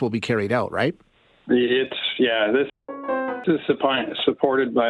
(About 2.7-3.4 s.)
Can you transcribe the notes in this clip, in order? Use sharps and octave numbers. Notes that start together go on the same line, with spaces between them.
C#4 C#5
C#5
C4 C5
B3 B4